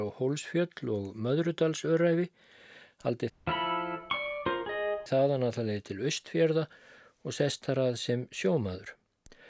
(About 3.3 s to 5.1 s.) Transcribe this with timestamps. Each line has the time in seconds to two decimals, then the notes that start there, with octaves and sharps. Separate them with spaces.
3.47 F3 E4 A4 B5
4.11 D5 C#6
4.46 F4 A#4 C5
4.66 G#4 D#5